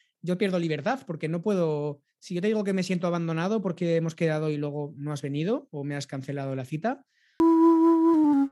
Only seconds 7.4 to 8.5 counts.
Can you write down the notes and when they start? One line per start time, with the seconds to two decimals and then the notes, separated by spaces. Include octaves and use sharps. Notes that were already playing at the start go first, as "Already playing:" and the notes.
Already playing: E4
8.14 D#4
8.25 D4
8.33 C#4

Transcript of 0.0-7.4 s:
yo pierdo libertad porque no puedo, si yo te digo que me siento abandonado porque hemos quedado y luego no has venido o me has cancelado la cita,